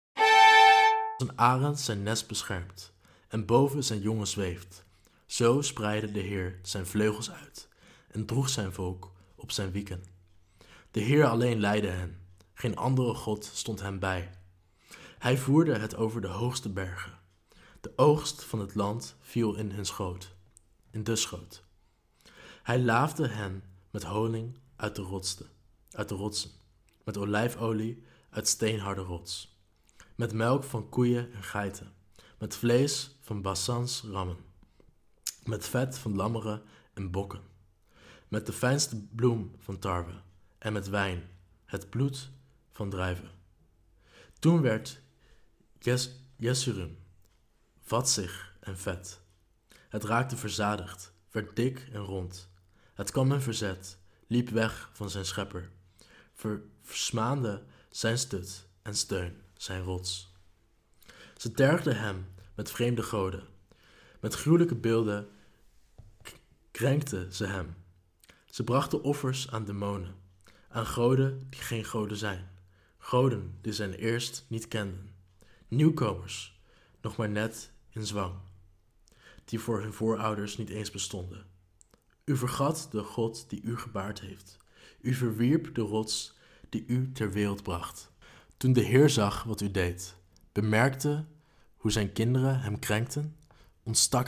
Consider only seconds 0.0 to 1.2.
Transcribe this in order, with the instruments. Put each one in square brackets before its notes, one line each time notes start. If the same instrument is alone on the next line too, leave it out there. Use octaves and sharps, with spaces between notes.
[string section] A4 G5 A5